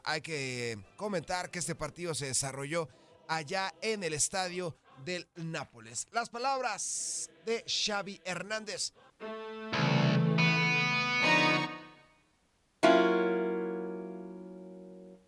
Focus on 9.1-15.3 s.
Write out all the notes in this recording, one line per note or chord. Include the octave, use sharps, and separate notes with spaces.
A3
C2 C#3 E3
B3
D3 F3 D#4 C#6
F#3 A#3 C#4 E4 F4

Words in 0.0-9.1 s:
Hay que comentar que este partido se desarrolló allá en el estadio del Nápoles. Las palabras de Xavi Hernández,